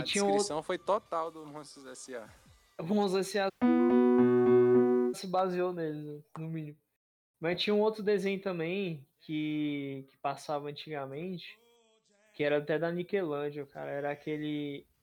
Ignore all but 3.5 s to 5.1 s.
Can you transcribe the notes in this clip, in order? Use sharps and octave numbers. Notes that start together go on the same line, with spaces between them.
B3 E4
F4
B3 F#4
B2
B2
B3